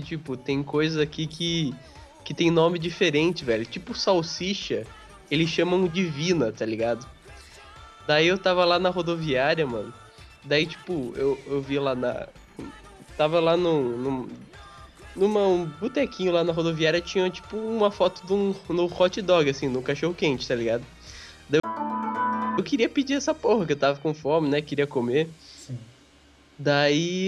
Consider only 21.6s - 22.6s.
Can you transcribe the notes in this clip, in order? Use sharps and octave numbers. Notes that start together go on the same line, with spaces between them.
A2 E4
D4
B3
A4
A2 B4
G4
B3